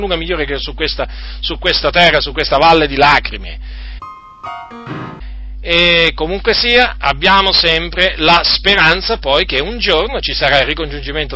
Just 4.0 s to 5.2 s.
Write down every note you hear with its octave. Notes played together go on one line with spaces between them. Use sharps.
C6 D#6
F5 F#5 A#5 C#6 D#6
A#3
B1 F2 G#2 C3 D#3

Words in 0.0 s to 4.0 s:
lunga migliore che su questa, su questa terra, su questa valle di lacrime.